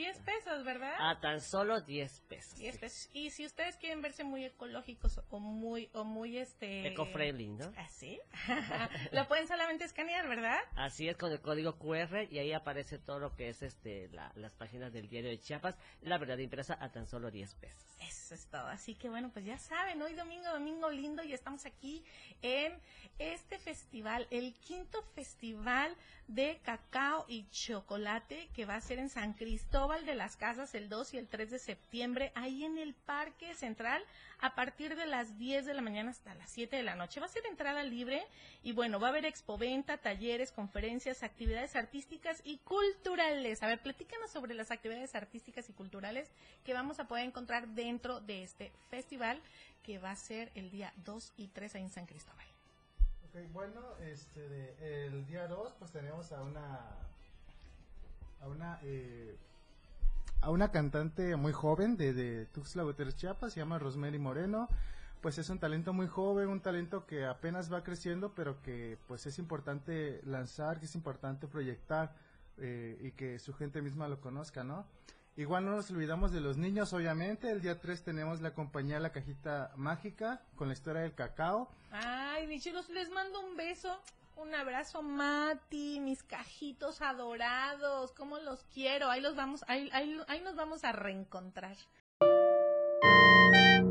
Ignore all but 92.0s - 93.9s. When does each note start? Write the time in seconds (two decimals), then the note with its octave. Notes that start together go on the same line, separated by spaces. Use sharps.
92.21 F4 D5
93.03 B1 F#2 G#3 C6 A#6
93.53 G5